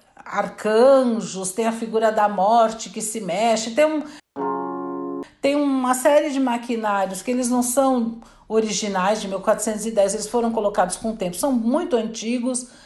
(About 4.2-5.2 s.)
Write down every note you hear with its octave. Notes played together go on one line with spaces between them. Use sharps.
C#3 F#3 F4